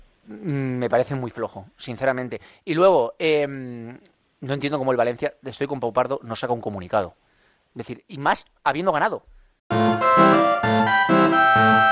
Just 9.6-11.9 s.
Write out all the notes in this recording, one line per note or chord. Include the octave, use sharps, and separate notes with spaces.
A2 F4
C5 E5
E3 G3 C4 E4
D5 F5
A2 F5 A5
G5 B5
E3 G3 C4 E4
E5 G5
A2